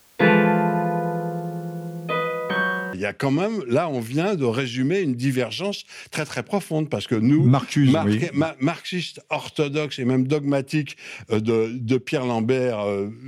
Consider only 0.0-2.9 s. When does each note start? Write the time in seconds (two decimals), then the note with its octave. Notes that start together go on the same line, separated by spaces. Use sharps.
0.19 E3 F3 G#3 F4 A4 B4
2.09 B4 D#5
2.49 F#3 C#6 G6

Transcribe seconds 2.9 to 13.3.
Il y a quand même, là, on vient de résumer une divergence très très profonde parce que nous, Marcus, marxistes orthodoxes et même dogmatiques euh, de, de Pierre Lambert, euh,